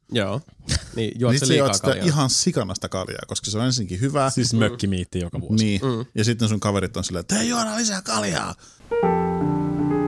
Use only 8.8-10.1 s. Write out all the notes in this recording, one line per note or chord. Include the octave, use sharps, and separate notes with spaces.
A#4
F2 G4 A4
D3
D3
G#4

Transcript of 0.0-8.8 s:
Joo. Niin, juot Niin liikaa sitä kaljaa. ihan sikanasta kaljaa, koska se on ensinnäkin hyvää. Siis mökkimiitti joka vuosi. Niin. Mm. Ja sitten sun kaverit on silleen, että hei juoda lisää kaljaa.